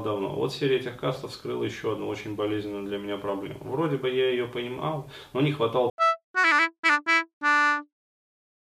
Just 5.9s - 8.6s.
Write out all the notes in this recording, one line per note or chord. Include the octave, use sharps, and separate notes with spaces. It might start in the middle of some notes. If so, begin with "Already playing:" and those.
E5
F#4
E4
D4
E4
E4
D4
E4
D4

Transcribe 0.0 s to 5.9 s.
давно. Вот серия этих кастов вскрыла еще одну очень болезненную для меня проблему. Вроде бы я ее понимал, но не хватало